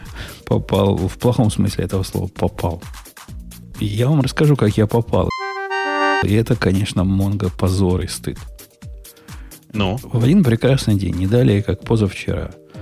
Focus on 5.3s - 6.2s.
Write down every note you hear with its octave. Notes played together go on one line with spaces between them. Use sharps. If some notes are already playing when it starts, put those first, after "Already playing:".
Already playing: C6
G4
G4
G4 A#5
D4
G4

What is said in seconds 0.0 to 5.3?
Попал, в плохом смысле этого слова, попал. Я вам расскажу, как я попал.